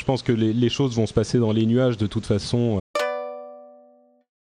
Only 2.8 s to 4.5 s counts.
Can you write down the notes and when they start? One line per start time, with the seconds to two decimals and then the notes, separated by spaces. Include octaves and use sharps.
2.95 B3 D5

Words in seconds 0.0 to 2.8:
Je pense que les, les choses vont se passer dans les nuages de toute façon.